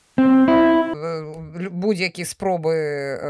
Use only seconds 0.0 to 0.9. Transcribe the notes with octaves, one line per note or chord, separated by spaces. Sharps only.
C4
E4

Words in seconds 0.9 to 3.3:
будь-які спроби